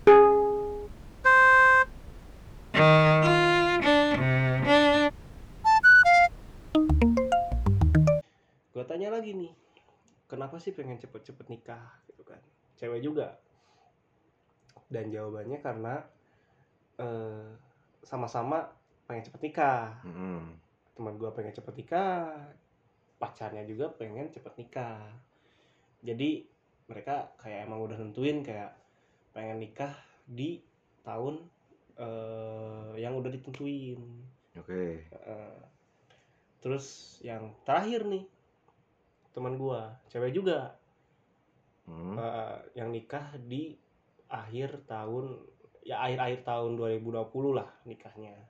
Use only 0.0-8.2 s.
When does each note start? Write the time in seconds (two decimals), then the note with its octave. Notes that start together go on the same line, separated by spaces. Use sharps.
0.07 G#4
1.25 C5
2.74 D#3
3.23 F4
3.83 D4
4.18 C3
4.65 D4
5.65 A5
5.84 F#6
6.05 F5
6.75 D#4
6.89 D2
7.02 A#3
7.17 C5
7.32 F5
7.52 A#1
7.66 G2
7.81 D#2
7.95 D#3
8.07 D5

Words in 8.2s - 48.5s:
Gue tanya lagi nih kenapa sih pengen cepet-cepet nikah gitu kan. Cewek juga. Dan jawabannya karena eh, sama-sama pengen cepet nikah. Hmm. teman gue pengen cepet nikah pacarnya juga pengen cepet nikah. Jadi mereka kayak emang udah nentuin kayak pengen nikah di tahun eh, yang udah ditentuin oke Eh, terus yang terakhir nih teman gue cewek juga Hmm. eh, yang nikah di akhir tahun ya akhir-akhir tahun 2020 lah nikahnya